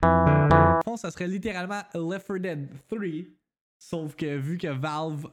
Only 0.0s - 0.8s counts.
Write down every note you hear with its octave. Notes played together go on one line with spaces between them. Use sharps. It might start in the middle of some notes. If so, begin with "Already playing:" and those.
F2 E3
D3
F2 E3